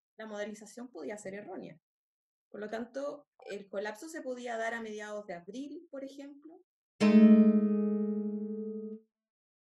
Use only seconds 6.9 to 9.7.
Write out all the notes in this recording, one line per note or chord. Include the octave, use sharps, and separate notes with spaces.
G#3 A3 D#4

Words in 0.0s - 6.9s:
la modelización podía ser errónea. Por lo tanto, el colapso se podía dar a mediados de abril, por ejemplo,